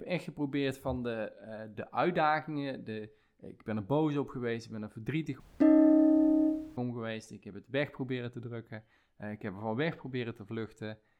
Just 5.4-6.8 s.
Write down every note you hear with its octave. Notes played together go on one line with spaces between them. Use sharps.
C#4 D#4 D#5